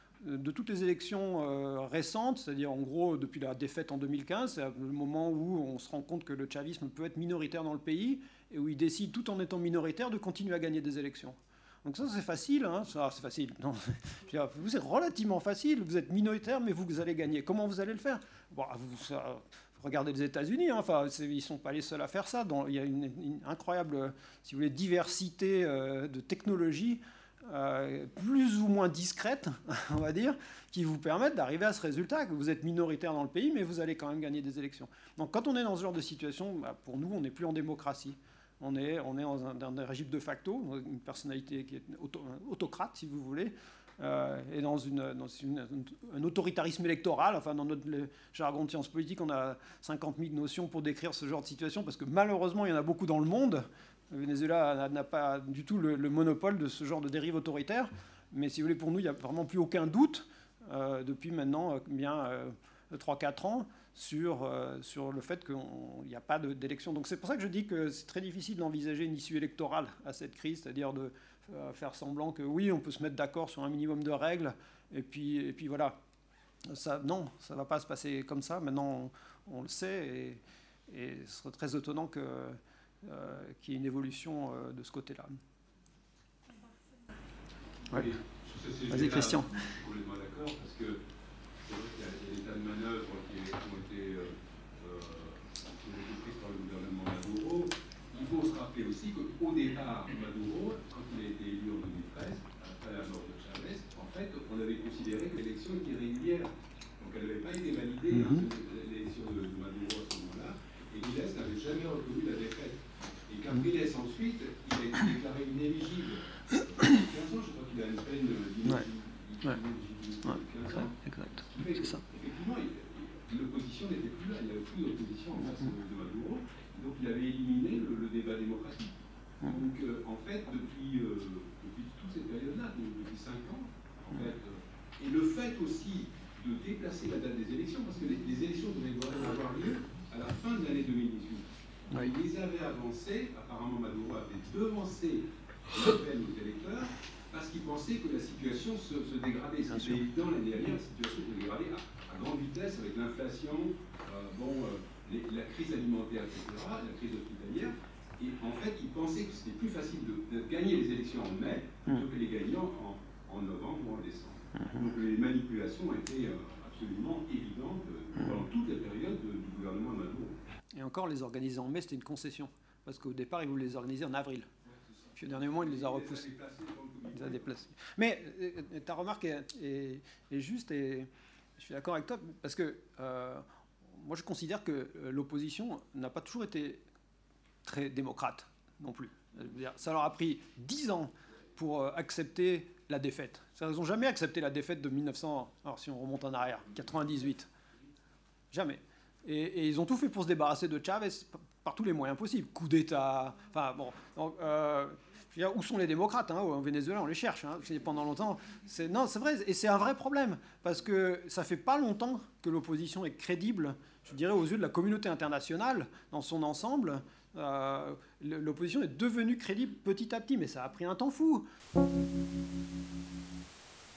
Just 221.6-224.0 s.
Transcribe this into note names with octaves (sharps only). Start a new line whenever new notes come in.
C#2 F3 C#4